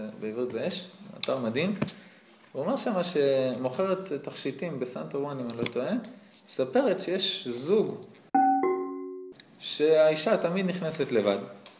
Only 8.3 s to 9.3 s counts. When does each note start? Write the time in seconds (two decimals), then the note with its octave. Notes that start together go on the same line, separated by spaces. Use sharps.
8.35 C#4
8.63 F#4